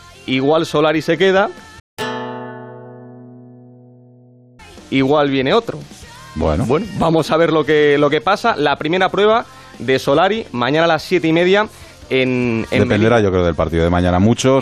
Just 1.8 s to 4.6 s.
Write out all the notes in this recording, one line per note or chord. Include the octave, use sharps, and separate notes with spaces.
B2 A3 B3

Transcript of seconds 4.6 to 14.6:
igual viene otro. Bueno. Bueno, vamos a ver lo que, lo que pasa. La primera prueba de Solari, mañana a las siete y media Dependerá, yo creo, del partido de mañana mucho.